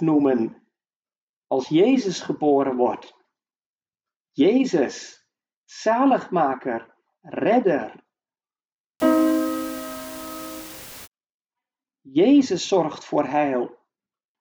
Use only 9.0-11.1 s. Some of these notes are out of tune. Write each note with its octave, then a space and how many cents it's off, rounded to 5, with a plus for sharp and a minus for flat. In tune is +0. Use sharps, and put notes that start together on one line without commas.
C4 +0 D#4 +30